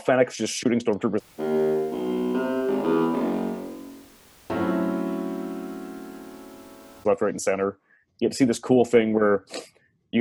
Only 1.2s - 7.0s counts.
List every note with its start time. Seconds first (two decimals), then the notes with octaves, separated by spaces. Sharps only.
1.38 D#2
1.92 B1
2.34 C3
2.67 G#1
2.84 E2
3.13 F#1
4.50 F#3 A3 C4 C#4 E4 F#4